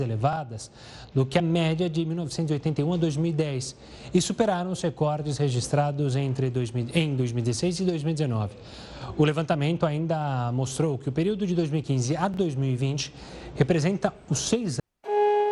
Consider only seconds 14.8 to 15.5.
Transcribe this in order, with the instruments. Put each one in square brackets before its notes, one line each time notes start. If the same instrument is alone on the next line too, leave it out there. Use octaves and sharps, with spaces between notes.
[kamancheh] G#4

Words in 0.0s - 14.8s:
elevadas do que a média de 1981 a 2010 e superaram os recordes registrados entre 2000, em 2016 e 2019. O levantamento ainda mostrou que o período de 2015 a 2020 representa os seis